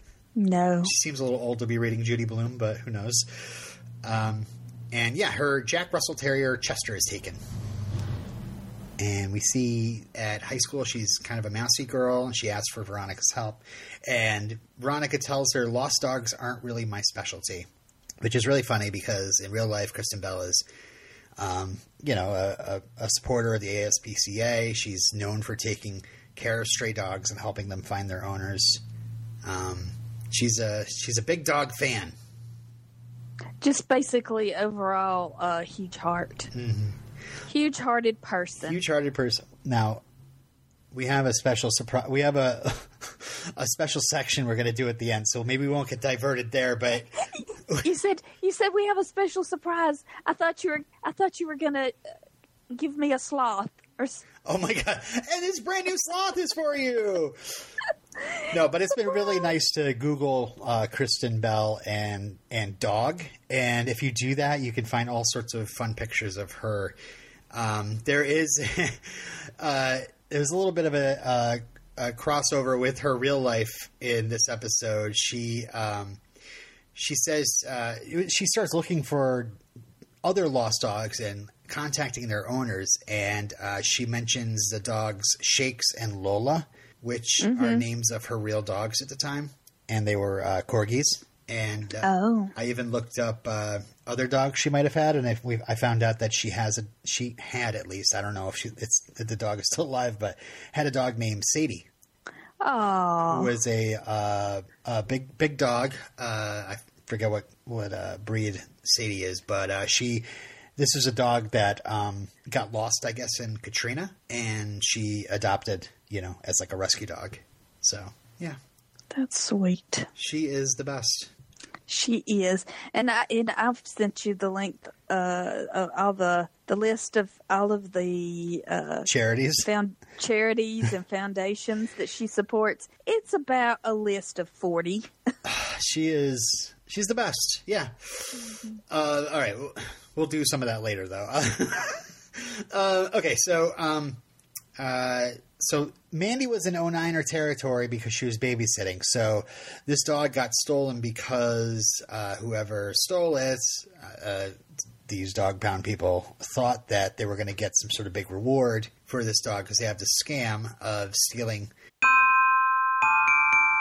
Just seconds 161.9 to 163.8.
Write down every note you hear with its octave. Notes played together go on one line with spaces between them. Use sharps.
C6 E6 G6 D#7
A5 D6 F6 D#7
D7
D7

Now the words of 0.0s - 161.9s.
No. She seems a little old to be reading Judy Blume, but who knows? Um, and yeah, her Jack Russell Terrier Chester is taken. And we see at high school she's kind of a mousy girl, and she asks for Veronica's help. And Veronica tells her lost dogs aren't really my specialty, which is really funny because in real life, Kristen Bell is, um, you know, a, a, a supporter of the ASPCA. She's known for taking care of stray dogs and helping them find their owners. Um, she's a she's a big dog fan. Just basically overall a huge heart. Huge hearted person. Huge hearted person. Now, we have a special surprise. We have a a special section we're going to do at the end, so maybe we won't get diverted there. But you said you said we have a special surprise. I thought you were I thought you were gonna uh, give me a sloth or oh my god! And this brand new sloth is for you. No, but it's been really nice to Google uh, Kristen Bell and and dog, and if you do that, you can find all sorts of fun pictures of her. Um, there is uh, there's a little bit of a, uh, a crossover with her real life in this episode. She um, she says uh, she starts looking for other lost dogs and contacting their owners, and uh, she mentions the dogs Shakes and Lola, which are names of her real dogs at the time, and they were uh, corgis. And uh, Oh. I even looked up uh, other dogs she might have had, and I, I found out that she has a she had at least I don't know if she it's the dog is still alive, but had a dog named Sadie Oh, was a uh, a big big dog. Uh, I forget what what uh, breed Sadie is, but uh, she this is a dog that um, got lost, I guess, in Katrina, and she adopted, you know, as like a rescue dog. So yeah, that's sweet. she is the best. She is, and I and I've sent you the link uh, of all the the list of all of the uh, Charities. found charities and foundations that she supports. It's about a list of forty. She is she's the best. Yeah. Uh, all right, we'll, do some of that later, though. uh, okay, so um, uh, so Mandy was in 09er territory because she was babysitting. So this dog got stolen because uh, whoever stole it, uh, these dog pound people thought that they were going to get some sort of big reward for this dog because they have the scam of stealing